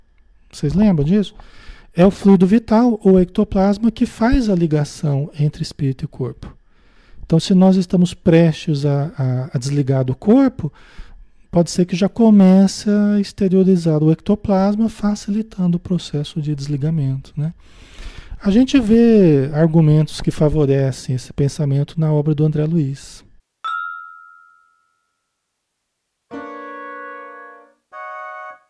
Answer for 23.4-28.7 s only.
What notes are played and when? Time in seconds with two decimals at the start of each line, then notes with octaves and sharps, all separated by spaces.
23.64 E6 F6
26.31 A#3 D4 B4 C#5
27.92 C#5 D#5 F#5